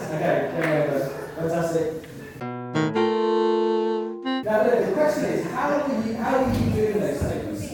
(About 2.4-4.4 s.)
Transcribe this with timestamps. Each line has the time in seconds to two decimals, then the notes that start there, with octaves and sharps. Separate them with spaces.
2.41 B2
2.75 A2 D#3
2.95 A3 F4 A#4 G5
4.25 C4